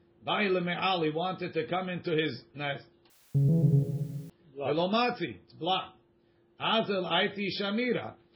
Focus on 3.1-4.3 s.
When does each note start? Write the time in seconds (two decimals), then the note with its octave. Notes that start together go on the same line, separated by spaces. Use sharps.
3.35 C#3
3.48 E3
3.62 C#3
3.72 C#3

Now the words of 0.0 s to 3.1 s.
Bai leme'al, he wanted to come into his nest.